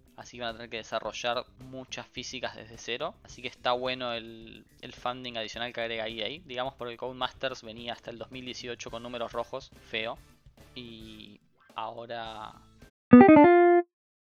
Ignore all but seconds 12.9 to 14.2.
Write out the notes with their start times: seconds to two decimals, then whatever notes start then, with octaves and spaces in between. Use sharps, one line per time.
13.13 B3
13.21 G4
13.28 D#4
13.36 D4
13.44 F4